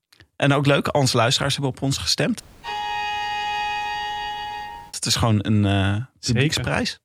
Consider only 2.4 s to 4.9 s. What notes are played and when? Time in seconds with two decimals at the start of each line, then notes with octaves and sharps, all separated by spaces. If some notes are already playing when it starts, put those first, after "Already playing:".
2.64 G#4 A#5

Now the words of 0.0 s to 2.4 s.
En ook leuk, onze luisteraars hebben op ons gestemd.